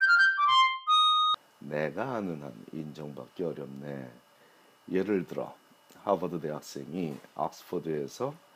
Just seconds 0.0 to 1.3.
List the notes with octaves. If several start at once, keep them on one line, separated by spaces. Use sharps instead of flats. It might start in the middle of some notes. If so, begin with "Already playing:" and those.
G6
F6
G6
D6
C6
D#6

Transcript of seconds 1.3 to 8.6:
내가 아는 한 인정받기 어렵네. 예를 들어 하버드 대학생이 옥스퍼드에서